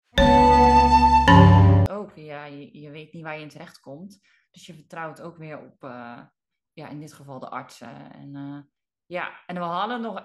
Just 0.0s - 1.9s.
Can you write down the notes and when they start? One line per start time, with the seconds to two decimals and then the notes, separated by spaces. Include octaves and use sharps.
0.18 C#2 D3 B3 C#5 A5
1.28 G2 C#3 F3 G3 C#4 B5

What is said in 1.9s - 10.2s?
ook. Ja, je, je weet niet waar je in terecht komt. Dus je vertrouwt ook weer op, uh, ja, in dit geval de artsen. En uh, ja, en we hadden nog